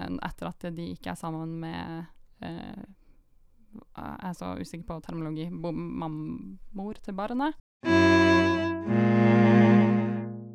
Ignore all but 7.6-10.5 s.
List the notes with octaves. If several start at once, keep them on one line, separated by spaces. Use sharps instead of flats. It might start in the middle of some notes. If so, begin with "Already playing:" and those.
F#2 E4
A#2 G#3